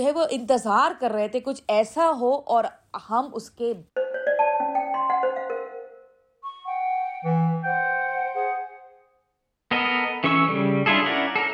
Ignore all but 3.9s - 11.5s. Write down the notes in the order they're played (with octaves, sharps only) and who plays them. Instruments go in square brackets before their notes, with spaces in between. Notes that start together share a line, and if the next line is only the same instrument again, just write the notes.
[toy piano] C5
C#5
D5
A5
C#4
G5
C6
F#5
C5
F5
A#4
[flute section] C#6
F#5 G5
[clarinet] E3
[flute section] C5 F#5 [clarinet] G5
[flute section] G#4 C5 F#5
[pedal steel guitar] B3 A4 A#4 D#5
E3 C#4 A4 C#6 E6
C#3 G3
D4 E4 F4 G#4 A4
C#4 E4 A#4 D5 F#5
A4 A#4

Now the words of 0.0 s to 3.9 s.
ہے وہ انتظار کر رہے تھے، کچھ ایسا ہو اور ہم اس کے